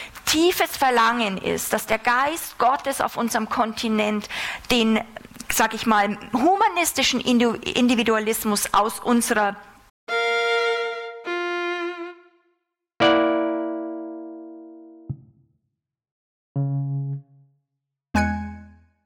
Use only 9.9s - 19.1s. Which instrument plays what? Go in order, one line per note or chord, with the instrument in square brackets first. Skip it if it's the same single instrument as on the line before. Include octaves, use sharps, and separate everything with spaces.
[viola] A#4 F5
F4
[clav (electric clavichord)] A#3 E4 D5 F#5
[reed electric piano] C#3
[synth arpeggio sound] E2 G#3 G#5 F#6 G#6 C#7